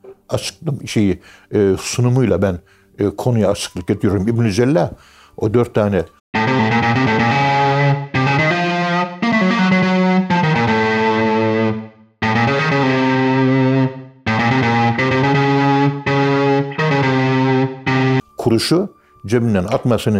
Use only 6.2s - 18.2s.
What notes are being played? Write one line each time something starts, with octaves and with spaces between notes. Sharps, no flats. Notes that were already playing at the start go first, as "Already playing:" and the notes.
A2
C3
A2
A#2
A#2
C3
A2
A#2
C#3
C3
C#3
D#3
F3
A#3
A3
F#3
A#3
F#3
F#3
F#3
F3
D#3
A#2
A2
A2
A#2
C#3
D#3
C#3
C3
A2
A#2
C3
A#2
C3
C3
C#3
C#3
C#3
D#3
C#3
C3
C3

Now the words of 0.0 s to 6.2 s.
açıklım şeyi e, sunumuyla ben e, konuya açıklık ediyorum. İbn-i Cella o dört tane